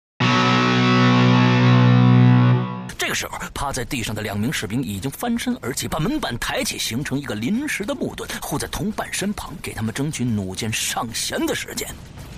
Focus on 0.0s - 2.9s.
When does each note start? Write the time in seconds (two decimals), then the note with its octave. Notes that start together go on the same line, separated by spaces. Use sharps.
0.21 B2 F#3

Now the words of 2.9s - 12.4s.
这个时候，趴在地上的两名士兵已经翻身而起，把门板抬起，形成一个临时的木盾，护在同伴身旁，给他们争取弩箭上弦的时间。